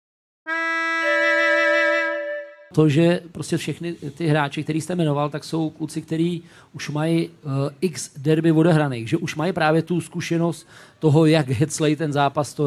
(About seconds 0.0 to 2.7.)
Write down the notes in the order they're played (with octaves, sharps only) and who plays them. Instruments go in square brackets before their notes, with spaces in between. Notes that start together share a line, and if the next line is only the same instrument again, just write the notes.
[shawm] E4
[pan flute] D5